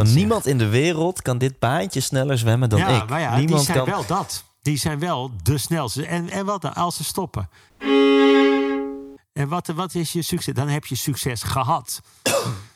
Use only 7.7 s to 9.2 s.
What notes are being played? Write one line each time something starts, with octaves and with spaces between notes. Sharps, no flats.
C#4 G#4